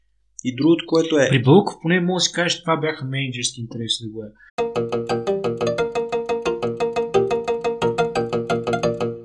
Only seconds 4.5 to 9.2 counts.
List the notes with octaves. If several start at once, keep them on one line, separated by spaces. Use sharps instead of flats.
A#3
A#2
A#2
A#2 G5
G3
A#2
A#2
D5
A#3 F5
A#3
A#3
A#3
A#3 F4
A#2
A#3
A#3
A#2 G4
A#3
A#3
A#3
A#2 A#4
A#3 F5
A#2 G5
A#2
A#2 F5
A#2
F5
A#2 D5
A#2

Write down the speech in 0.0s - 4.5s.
И другото, което е... При Бълков поне може да се каже, че това бяха менеджерски интереси да го е.